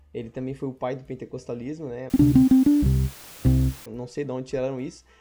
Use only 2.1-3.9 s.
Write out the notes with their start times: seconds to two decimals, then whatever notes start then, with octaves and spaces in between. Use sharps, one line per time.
2.14 C4
2.19 D2 C3 D4
2.35 C4
2.51 C4
2.66 D4
2.82 C2 C3
3.45 C2 C3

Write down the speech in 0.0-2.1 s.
ele também foi o pai do pentecostalismo, né?